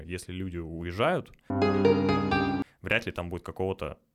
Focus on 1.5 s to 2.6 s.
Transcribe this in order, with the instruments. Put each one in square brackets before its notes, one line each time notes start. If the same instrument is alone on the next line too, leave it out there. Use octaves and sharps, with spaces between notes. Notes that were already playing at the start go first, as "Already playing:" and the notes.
Already playing: [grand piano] G2 C4
[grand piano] G3 [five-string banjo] G#4
[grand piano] C#3 [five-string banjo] A#4
[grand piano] C#2 [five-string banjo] G#4
[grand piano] C#2 [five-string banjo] G4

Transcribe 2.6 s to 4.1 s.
вряд ли там будет какого-то